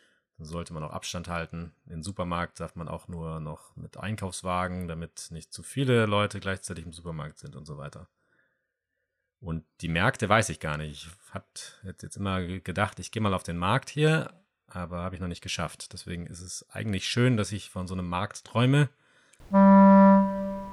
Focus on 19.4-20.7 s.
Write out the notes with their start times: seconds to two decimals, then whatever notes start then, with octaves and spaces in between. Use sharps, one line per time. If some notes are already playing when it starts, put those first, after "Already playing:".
19.53 G3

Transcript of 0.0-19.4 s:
dann sollte man auch Abstand halten. Im Supermarkt darf man auch nur noch mit Einkaufswagen, damit nicht zu viele Leute gleichzeitig im Supermarkt sind und so weiter. Und die Märkte weiß ich gar nicht. Ich habe jetzt immer gedacht, ich gehe mal auf den Markt hier, aber habe ich noch nicht geschafft. Deswegen ist es eigentlich schön, dass ich von so einem Markt träume.